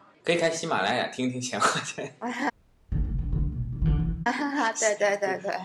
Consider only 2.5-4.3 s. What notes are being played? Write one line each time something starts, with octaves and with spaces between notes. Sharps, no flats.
D3
C#3
D3
D3
B2
D3
E3
D3
E3